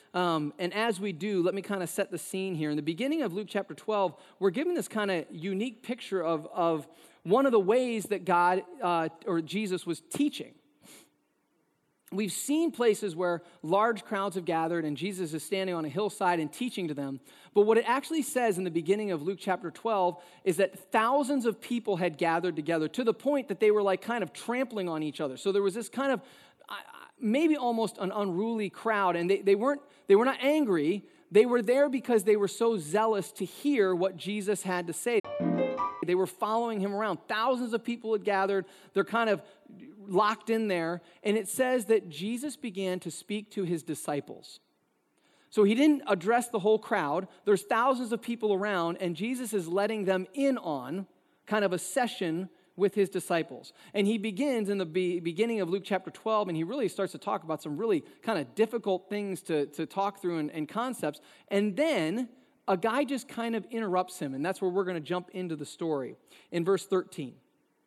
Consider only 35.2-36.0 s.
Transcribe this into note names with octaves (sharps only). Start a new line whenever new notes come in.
D5
F3 A3 B3 D4 D#4
C#4 G#4 C5
B5 D6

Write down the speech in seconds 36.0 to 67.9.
They were following him around. Thousands of people had gathered. They're kind of locked in there. And it says that Jesus began to speak to his disciples. So he didn't address the whole crowd. There's thousands of people around, and Jesus is letting them in on kind of a session with his disciples. And he begins in the be- beginning of Luke chapter 12, and he really starts to talk about some really kind of difficult things to, to talk through and, and concepts. And then a guy just kind of interrupts him, and that's where we're going to jump into the story in verse 13.